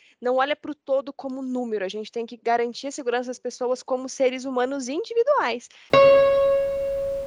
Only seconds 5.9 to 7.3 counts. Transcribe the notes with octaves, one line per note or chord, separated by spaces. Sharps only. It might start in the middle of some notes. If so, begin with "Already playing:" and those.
C#5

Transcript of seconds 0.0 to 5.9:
não olha para o todo como número, a gente tem que garantir a segurança das pessoas como seres humanos individuais,